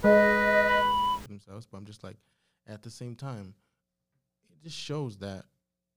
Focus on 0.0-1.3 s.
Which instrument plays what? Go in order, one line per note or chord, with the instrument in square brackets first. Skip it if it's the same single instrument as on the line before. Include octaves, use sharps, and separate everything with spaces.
[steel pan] G#3 [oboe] B4 [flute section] D#5
[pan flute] B5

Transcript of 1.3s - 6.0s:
Mhm. themselves. But I'm just like, at the same time, it just shows that